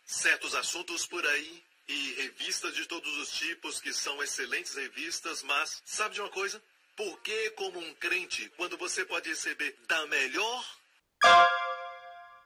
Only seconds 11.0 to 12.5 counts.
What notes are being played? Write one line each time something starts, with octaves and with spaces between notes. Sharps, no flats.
C5 F5 D6 G#6